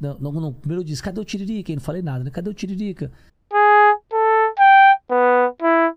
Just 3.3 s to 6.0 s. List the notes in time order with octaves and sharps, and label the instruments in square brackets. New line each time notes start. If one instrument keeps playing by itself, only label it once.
[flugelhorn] G#4
A4
G5
B3
E4